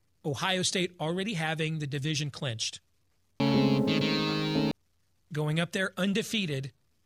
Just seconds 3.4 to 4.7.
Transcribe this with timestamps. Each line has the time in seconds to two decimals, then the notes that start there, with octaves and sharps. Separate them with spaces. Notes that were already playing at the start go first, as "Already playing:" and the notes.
Already playing: C#3 A3 C#4
3.54 G#3 C4
3.88 D#3
4.01 D#3
4.55 A3 C#4